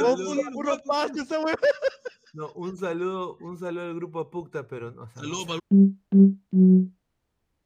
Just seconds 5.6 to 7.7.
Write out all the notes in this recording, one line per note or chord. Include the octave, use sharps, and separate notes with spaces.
G3
G3
F#3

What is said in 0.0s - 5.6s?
saludo. Puro, puro pasto esa wea. No, un saludo, un saludo al grupo Apucta, pero no, o sea, Saludos para el